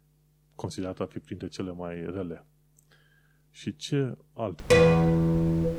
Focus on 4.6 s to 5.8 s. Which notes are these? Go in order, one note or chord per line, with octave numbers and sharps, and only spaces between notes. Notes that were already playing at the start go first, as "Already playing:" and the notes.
E2 B4